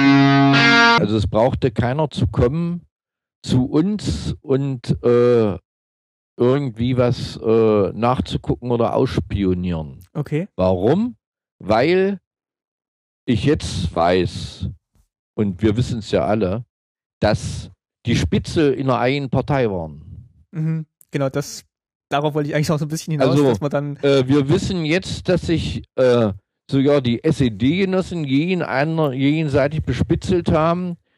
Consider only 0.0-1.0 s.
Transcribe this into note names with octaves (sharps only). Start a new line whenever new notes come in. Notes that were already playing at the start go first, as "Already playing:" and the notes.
Already playing: C#3
A#3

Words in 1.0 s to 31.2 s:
Also es brauchte keiner zu kommen zu uns und äh, irgendwie was äh, nachzugucken oder ausspionieren. Okay. Warum? Weil ich jetzt weiß, und wir wissen es ja alle, dass die Spitze in einer eigenen Partei waren. Mhm. Genau, das, darauf wollte ich eigentlich auch so ein bisschen hinaus, also, dass man dann. Äh, wir wissen jetzt, dass sich äh, sogar die SED-Genossen jenseitig bespitzelt haben,